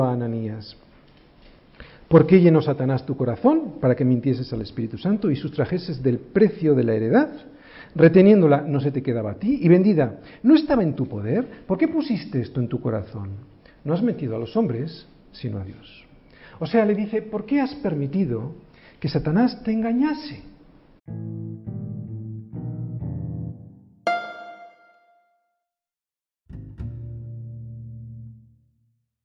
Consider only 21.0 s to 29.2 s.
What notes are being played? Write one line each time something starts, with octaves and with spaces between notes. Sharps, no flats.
A2 E3
G#1 A#2 G3
A2
A#1 B2 D#3
E2 G2 A#2 C#3
F5
G#1 C3
D2 A#2